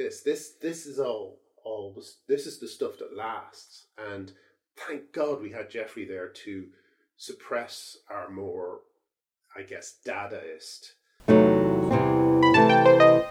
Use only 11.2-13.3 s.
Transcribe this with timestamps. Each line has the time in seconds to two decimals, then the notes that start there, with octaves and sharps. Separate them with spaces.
11.28 E2 C3 F#3 A3 D#4
11.91 E2 C3 E3 G3 C4
12.43 B5
12.54 C3 E3 A3 A5
12.69 G5
12.85 C5
13.00 D#5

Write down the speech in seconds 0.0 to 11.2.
this. This this is all all this, this is the stuff that lasts. And thank God we had Geoffrey there to suppress our more, I guess, Dadaist